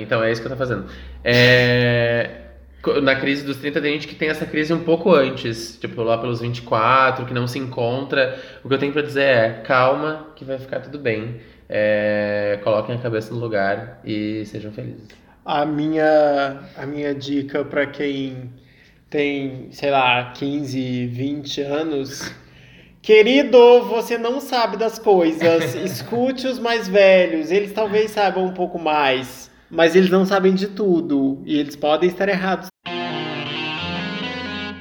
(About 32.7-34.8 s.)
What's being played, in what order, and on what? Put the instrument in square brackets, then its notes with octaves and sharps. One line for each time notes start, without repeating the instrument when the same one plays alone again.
[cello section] B2 B3 F4 G#4 [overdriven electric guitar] F3
[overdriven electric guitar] D#3
D3
D3
D#3
[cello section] F2 D#3 G3 C4 [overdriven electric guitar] F3
[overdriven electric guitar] B3
G#3
B3
G#3